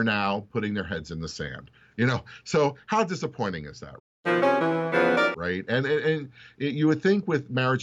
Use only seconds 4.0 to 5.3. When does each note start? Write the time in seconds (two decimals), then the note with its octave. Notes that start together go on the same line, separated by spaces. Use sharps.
4.26 B2 D#3 F3
4.42 C3 C#4
4.61 E3
4.93 E2 C#3 F3 B3
5.17 F#3 D#4 A#4 D5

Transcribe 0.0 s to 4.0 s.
now putting their heads in the sand. You know, so how disappointing is that,